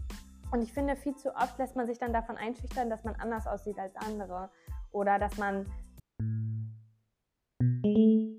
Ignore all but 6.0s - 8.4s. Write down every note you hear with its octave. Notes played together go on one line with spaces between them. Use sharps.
A2
B2
G#3
A3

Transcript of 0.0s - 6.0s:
Und ich finde, viel zu oft lässt man sich dann davon einschüchtern, dass man anders aussieht als andere oder dass man